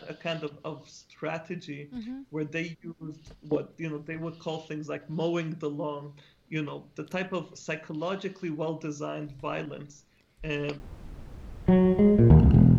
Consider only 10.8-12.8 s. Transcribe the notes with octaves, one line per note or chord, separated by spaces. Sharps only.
F#3
G#3
A#2
D#2
C2
E1